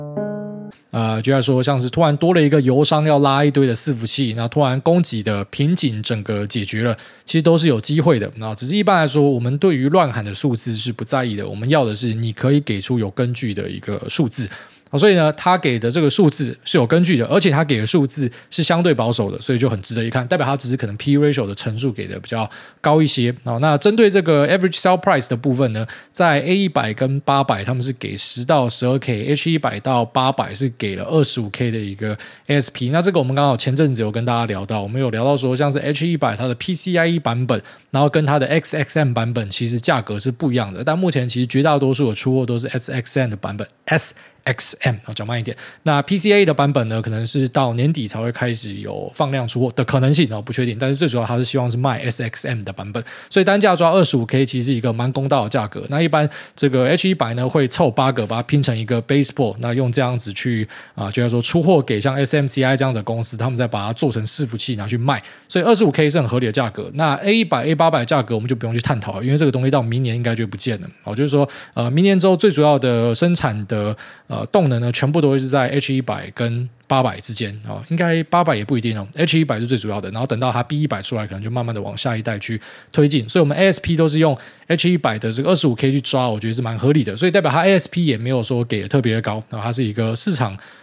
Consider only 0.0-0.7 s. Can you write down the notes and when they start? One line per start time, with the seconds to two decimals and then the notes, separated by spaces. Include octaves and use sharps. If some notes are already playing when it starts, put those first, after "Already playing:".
Already playing: D3
0.17 G#3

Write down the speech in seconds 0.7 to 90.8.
呃，就要说像是突然多了一个油商要拉一堆的伺服器，那突然供给的瓶颈整个解决了，其实都是有机会的。那只是一般来说，我们对于乱喊的数字是不在意的，我们要的是你可以给出有根据的一个数字。所以呢，他给的这个数字是有根据的，而且他给的数字是相对保守的，所以就很值得一看，代表他只是可能 P ratio 的乘数给的比较 高一些。那针对这个 average sell price 的部分呢，在 A 一百跟八百，他们是给十到十二 K，H 一百到八百是给了二十五 K 的一个 ASP。那这个我们刚好前阵子有跟大家聊到，我们有聊到说，像是 H 一百它的 PCIe 版本，然后跟它的 XXM 版本其实价格是不一样的，但目前其实绝大多数的出货都是 XXM 的版本 S。XM 啊，讲慢一点。那 P C A 的版本呢，可能是到年底才会开始有放量出货的可能性哦，不确定。但是最主要，还是希望是卖 SXM 的版本。所以单价抓二十五 K，其实是一个蛮公道的价格。那一般这个 H 一百呢，会凑八个，把它拼成一个 Baseball，那用这样子去啊，就是说出货给像 SMCI 这样子的公司，他们再把它做成伺服器拿去卖。所以二十五 K 是很合理的价格。那 A 一百、A 八百价格我们就不用去探讨了，因为这个东西到明年应该就不见了。哦，就是说呃，明年之后最主要的生产的 呃动能呢，全部都会是在 H 一百跟八百之间啊，应该八百也不一定哦，H 一百是最主要的，然后等到它 B 一百出来，可能就慢慢的往下一代去推进，所以我们 ASP 都是用 H 一百的这个二十五 K 去抓，我觉得是蛮合理的，所以代表它 ASP 也没有说给的特别的高，然后它是一个市场。